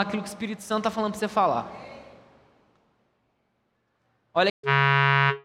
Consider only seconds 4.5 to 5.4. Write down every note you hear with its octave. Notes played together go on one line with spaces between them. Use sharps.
C#3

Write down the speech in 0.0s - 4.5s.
aquilo que o Espírito Santo está falando para você falar. Olha